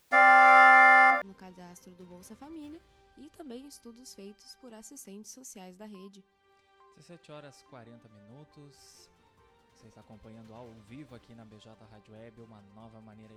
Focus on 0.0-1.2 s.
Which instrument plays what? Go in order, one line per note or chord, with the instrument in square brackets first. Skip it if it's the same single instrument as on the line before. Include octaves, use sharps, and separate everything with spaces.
[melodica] C4 D5 F5